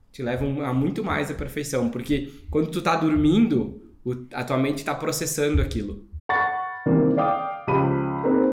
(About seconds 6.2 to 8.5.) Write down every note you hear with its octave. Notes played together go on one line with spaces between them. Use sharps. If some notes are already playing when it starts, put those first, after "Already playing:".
F#5 B5 C#6 A6
C3 D#3 E3 G3 A#3 C4
D5 F5 G5 D6 D#6
C#2 F3 G4 B5 D#7
A#3 C4 D#4 G#4 B4 C5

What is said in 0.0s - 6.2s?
te levam a muito mais à perfeição, porque quando tu tá dormindo, a tua mente está processando aquilo.